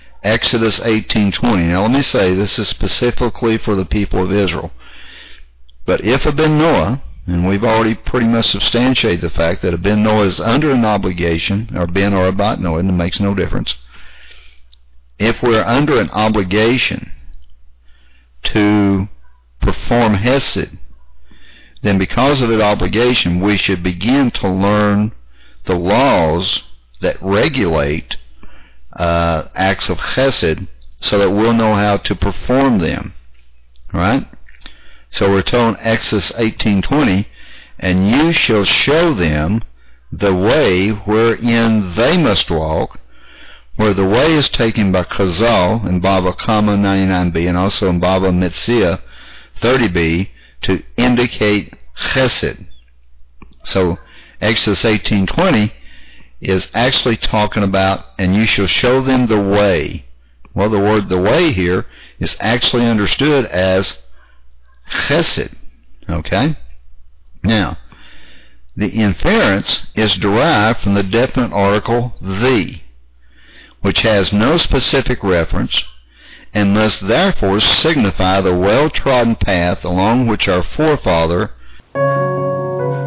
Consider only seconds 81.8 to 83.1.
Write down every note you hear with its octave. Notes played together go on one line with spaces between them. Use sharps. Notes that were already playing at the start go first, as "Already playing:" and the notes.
C#3 C#5
F#3
C#3 C#5
F#3
C#3 B4